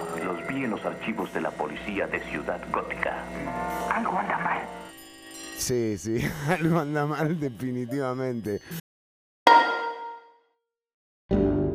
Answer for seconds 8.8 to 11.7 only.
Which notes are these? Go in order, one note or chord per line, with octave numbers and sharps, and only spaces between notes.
A#4
G1 D2 G3